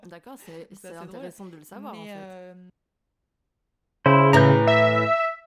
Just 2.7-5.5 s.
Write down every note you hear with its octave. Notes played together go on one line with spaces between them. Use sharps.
C#3 E4 C5
A2 E3 A#5 G6
E5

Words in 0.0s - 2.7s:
d'accord, c'est assez intéressant de le savoir mais, en fait.